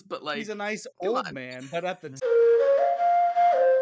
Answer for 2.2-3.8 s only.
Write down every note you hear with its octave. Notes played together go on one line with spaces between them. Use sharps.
C5
A#4
C#5
F5
F5
F5
C5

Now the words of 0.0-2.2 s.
But like He's a nice old on. man, but at the Mhm.